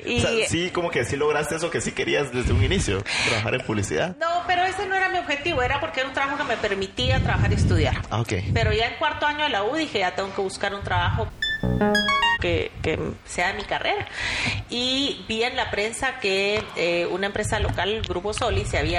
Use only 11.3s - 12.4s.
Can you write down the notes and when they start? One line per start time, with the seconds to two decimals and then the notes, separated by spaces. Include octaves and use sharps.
11.42 A6
11.63 B1
11.81 G#3
11.95 G#6
12.08 C#6
12.22 A#5